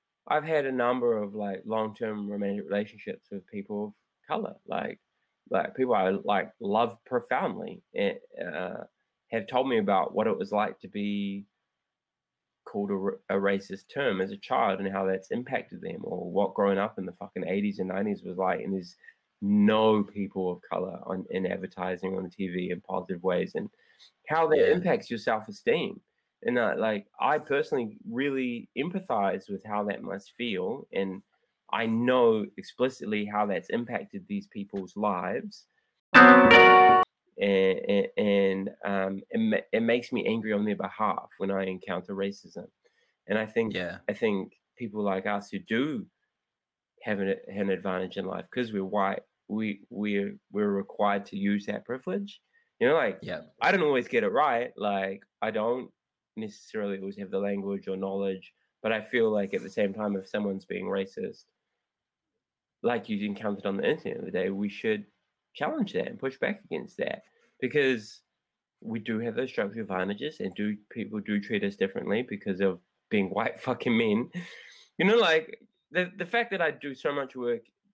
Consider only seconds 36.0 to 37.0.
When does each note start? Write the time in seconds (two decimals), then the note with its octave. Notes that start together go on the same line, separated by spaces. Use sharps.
36.15 F#3 B3 C4 A5
36.51 F#4 A#4 D5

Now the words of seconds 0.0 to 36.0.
I've had a number of like long term romantic relationships with people of color, like like people I like love profoundly, and uh, have told me about what it was like to be called a, a, racist term as a child and how that's impacted them or what growing up in the fucking 80s and 90s was like. And there's no people of color on in advertising on the tv in positive ways and how that yeah. impacts your self-esteem. And uh, like i personally really empathize with how that must feel. And i know explicitly how that's impacted these people's lives.